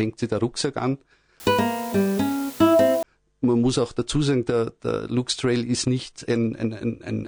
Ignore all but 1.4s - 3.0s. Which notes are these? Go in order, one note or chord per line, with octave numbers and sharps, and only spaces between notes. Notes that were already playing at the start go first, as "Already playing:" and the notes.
B4
A#3
G3
C#4
E4
C4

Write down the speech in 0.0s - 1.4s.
hängt sich der Rucksack an